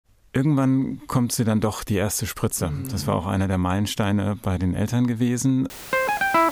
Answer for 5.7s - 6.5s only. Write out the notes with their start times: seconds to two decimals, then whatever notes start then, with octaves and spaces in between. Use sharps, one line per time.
5.93 C5
6.09 G#5
6.21 G5
6.34 E4